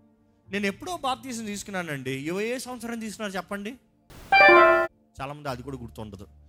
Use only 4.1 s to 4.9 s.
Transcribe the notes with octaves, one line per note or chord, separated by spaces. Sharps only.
G5
D5
F4
E5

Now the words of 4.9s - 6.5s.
చాలామంది అది కూడా గుర్తుండదు.